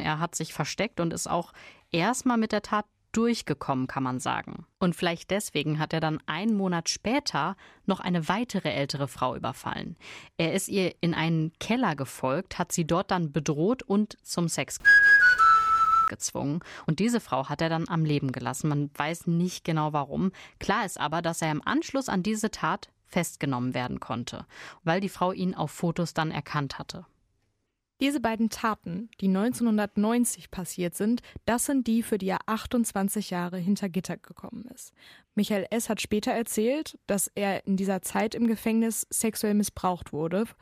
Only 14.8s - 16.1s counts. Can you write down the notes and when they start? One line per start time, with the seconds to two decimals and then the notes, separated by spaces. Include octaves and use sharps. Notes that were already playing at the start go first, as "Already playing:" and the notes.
14.86 G#6
15.04 G#6
15.21 F#6
15.39 E6